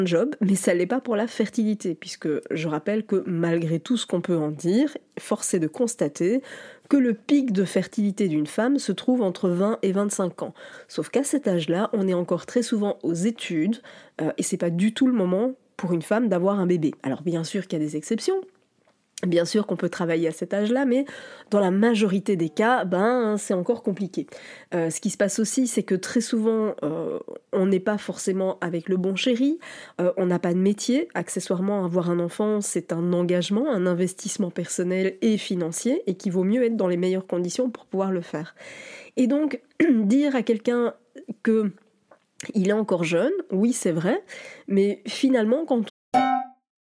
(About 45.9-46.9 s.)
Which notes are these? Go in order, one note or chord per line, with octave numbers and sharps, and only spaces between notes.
C4 F#5